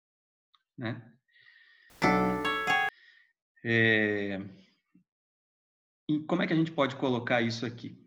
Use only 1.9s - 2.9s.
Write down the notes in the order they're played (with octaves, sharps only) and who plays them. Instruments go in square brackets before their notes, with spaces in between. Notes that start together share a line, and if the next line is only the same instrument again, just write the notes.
[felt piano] B1 F#5 B6 [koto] D4 A4
[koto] C#5 [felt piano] E6
[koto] G#4 C#5 [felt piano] F#5 G5